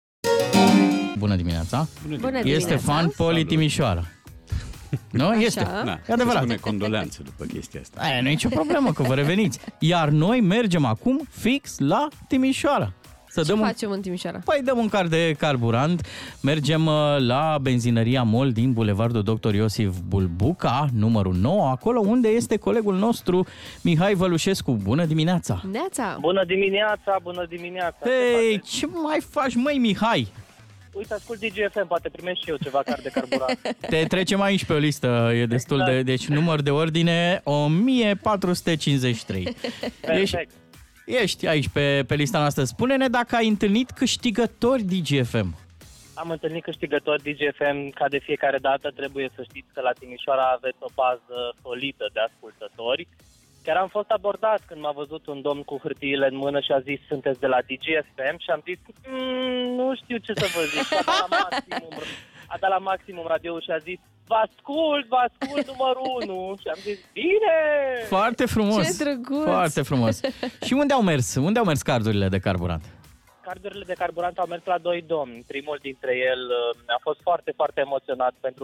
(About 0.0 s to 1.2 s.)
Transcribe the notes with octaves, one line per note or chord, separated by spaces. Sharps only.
A#4 C5 C#5
B2
G3 A#3 D#4 F#5
F3 G3 G#3 D4
F4